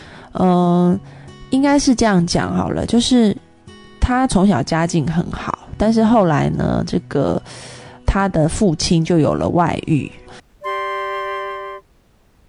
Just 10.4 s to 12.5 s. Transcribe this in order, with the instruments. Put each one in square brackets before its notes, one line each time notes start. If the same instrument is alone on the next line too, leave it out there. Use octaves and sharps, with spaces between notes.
[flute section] G4 D5 C6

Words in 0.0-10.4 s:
嗯、应该是这样讲好了，就是他从小家境很好，但是后来呢，这个他的父亲就有了外遇。